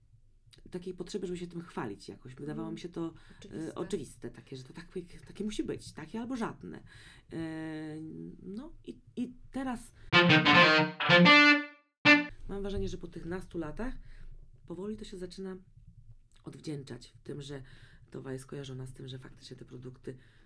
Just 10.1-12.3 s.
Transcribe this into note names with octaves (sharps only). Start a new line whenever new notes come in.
F3
D#3
D3
F3
D#3
F3
D4
D4